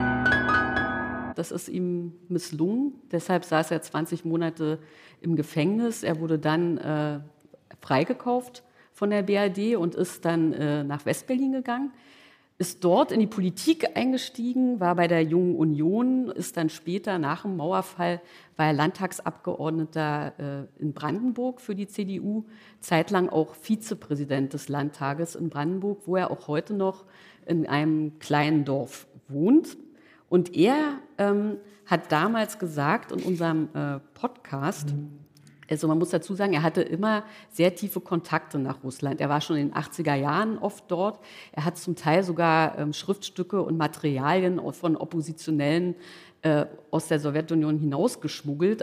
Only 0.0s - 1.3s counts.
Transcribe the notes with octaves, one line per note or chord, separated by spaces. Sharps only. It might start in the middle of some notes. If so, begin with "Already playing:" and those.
Already playing: C#2 B2 F#6
F#6
G#6
D#6
F#6
G#6